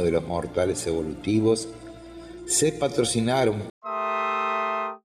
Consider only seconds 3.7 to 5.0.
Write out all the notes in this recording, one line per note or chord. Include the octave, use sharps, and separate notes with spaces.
A3 G4 A#4 E5 C6 D#6